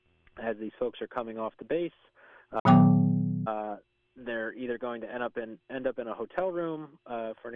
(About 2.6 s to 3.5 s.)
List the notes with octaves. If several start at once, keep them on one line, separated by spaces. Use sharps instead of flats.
A#2 D#3 F#3 B3 G5 D6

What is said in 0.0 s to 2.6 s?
as these folks are coming off the base,